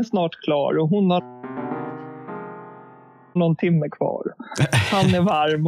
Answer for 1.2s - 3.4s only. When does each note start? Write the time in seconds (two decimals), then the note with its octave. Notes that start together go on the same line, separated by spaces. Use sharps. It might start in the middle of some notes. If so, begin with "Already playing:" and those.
Already playing: B2
1.43 C3
1.57 B2 D3
1.71 C3 D#3
2.28 F3 G#3